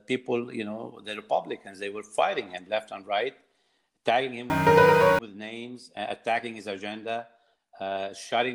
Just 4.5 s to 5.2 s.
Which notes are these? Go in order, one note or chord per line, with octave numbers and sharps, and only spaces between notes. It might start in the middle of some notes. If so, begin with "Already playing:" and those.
Already playing: F#2 D#3 D#4
A#4
B4
A#4
C#5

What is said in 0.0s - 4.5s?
people, you know, the Republicans, they were fighting him left and right, tagging him